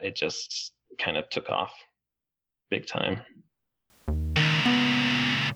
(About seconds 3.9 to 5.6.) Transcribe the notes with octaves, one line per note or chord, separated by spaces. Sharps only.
D#2
C#2 A#2 D#3
B3